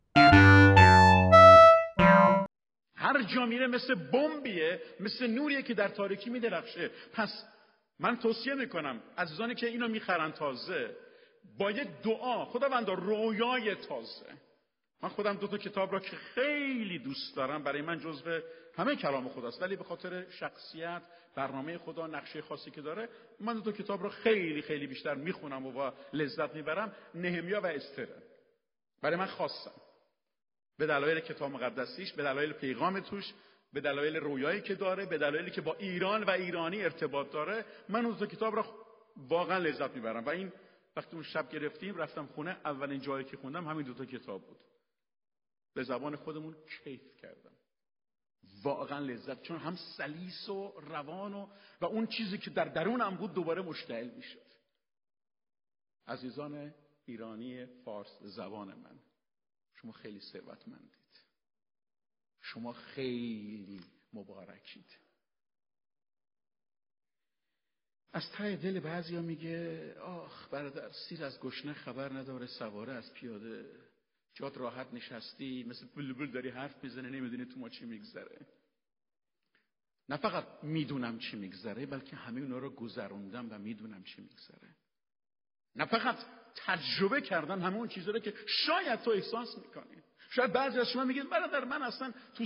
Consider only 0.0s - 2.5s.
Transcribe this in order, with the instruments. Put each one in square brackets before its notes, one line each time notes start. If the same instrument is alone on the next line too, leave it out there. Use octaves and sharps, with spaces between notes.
[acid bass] D3 [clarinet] F5
[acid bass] G2 [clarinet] D4
[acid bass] F#2 [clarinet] A5
[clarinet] E5
[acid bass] F3 [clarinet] G3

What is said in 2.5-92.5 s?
هر جا میره مثل بمبیه مثل نوریه که در تاریکی میدرخشه. پس من توصیه می‌کنم عزیزانی که اینو می‌خرن تازه با یه دعا خداوندا رویای تازه. من خودم دو تا کتاب را که خیلی دوست دارم برای من جزو همه کلام خداست. ولی به خاطر شخصیت برنامه خدا نقشه خاصی که داره من دو تا کتاب را خیلی خیلی بیشتر می‌خونم و با لذت می‌برم. نهمیا و استره برای من خاصم به دلایل کتاب مقدسیش به دلایل پیغام توش به دلایل رویایی که داره به دلایلی که با ایران و ایرانی ارتباط داره. من اون دو کتاب را واقعا لذت می‌برم و این وقتی اون شب گرفتیم رفتم خونه اولین جایی که خوندم همین دو تا کتاب بود. به زبان خودمون کیف کردم. واقعا لذت چون هم سلیس و روان و, و اون چیزی که در درونم بود دوباره مشتعل می‌شد. عزیزان ایرانی فارس زبان من. شما خیلی ثروتمندید. شما خیلی مبارکید. از ته دل بعضیا میگه آخ برادر سیر از گشنه خبر نداره سواره از پیاده. جات راحت نشستی مثل بلبل داری حرف می‌زنه نمی‌دونی تو ما چی میگذره. نه فقط می‌دونم چی میگذره بلکه همه اونا رو گذروندم و می‌دونم چی میگذره. نه فقط تجربه کردن همه اون رو که شاید تو احساس می‌کنی. شاید بعضی از شما میگید برادر من اصلا تو